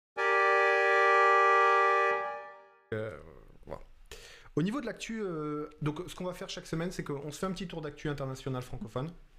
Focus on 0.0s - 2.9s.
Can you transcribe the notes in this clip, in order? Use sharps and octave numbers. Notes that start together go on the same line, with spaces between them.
G4 A#4 D5 G#5